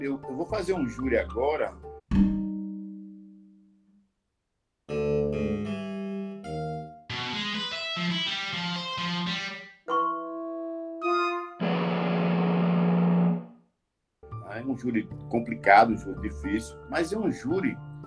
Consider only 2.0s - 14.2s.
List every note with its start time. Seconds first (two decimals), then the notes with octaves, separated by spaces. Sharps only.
2.11 G3 D#4
4.89 D2 D3
5.33 G#2
5.65 E3 G3
6.44 D#2 F5
7.10 B2
7.32 G#3
7.55 B4
7.73 E5
7.97 F3
8.11 E4
8.27 G3
8.53 F3
8.76 C5
8.98 F3
9.27 G3
9.88 E4 B4 C6 C#6
11.02 F4 D#6
11.61 F3 A#3 G#4 B4 C#5 D5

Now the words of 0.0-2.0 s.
Eu, eu, vou fazer um júri agora,